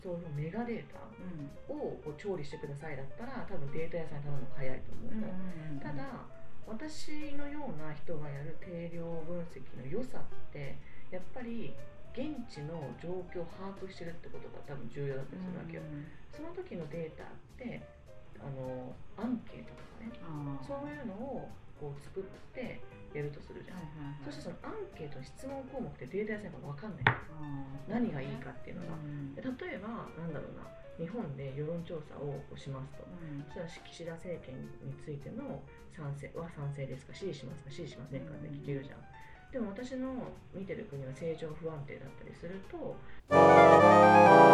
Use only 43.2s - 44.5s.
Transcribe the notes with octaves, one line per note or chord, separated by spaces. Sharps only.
F#2 C#3 E3 D5
F#5
F5
E5
D#5
G#2 F3 D5
D#5
G5
G#5
C#3 E3 G3 G5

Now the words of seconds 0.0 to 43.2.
そういうメガデータうんをこう調理してくださいだったら多分データ屋さんに頼むのが早いと思うの、うんただ私のような人がやる定量分析の良さってやっぱり現地の状況を把握してるってことが多分重要だったりするわけよ、その時のデータってあのアンケートとかねそういうのをこう作ってやるとするじゃん、はいはいはい。そしてそのアンケートの質問項目ってデータ屋さんが分かんない。あー。何がいいかっていうのが、うん。で例えばなんだろうな。日本で世論調査をしますと。うん。そしたら岸田政権についての賛成は賛成ですか支持しますか支持しませんかって聞けるじゃん、でも私の見てる国は政情不安定だったりすると